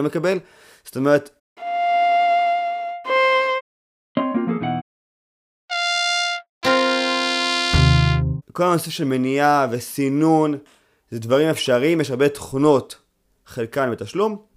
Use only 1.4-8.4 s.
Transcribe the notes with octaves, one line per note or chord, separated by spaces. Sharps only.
F5
C5
C4 C#5 D#5 C6
A#3 C4 F4
F3 A#3 G#4 A4
E2 B2 D#4 E4 F#4 F#5
F5
C4 F4 A#4
D#2 C3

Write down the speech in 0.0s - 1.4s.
לא מקבל. זאת אומרת,